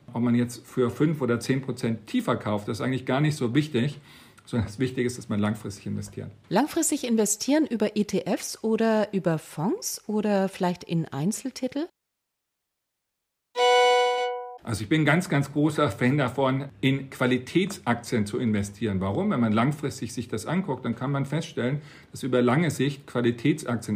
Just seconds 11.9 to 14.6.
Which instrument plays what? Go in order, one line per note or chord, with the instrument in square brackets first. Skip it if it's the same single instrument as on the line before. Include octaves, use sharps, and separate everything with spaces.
[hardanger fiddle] B4 F#5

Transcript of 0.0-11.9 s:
Ob man jetzt für fünf oder zehn Prozent tiefer kauft, das ist eigentlich gar nicht so wichtig sondern das Wichtige ist, dass man langfristig investiert. Langfristig investieren über ETFs oder über Fonds oder vielleicht in Einzeltitel?